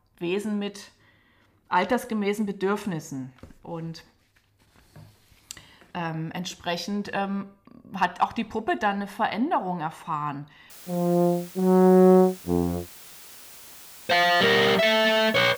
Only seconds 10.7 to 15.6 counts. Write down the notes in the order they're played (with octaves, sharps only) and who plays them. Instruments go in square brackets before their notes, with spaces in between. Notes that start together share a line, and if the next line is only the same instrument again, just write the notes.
[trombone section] F3
F#3
F2
[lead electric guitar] C5 F5
G3 A#4
A4 E5
B4 C#5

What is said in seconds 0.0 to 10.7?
Wesen mit altersgemäßen Bedürfnissen. Und ähm, entsprechend ähm, hat auch die Puppe dann eine Veränderung erfahren.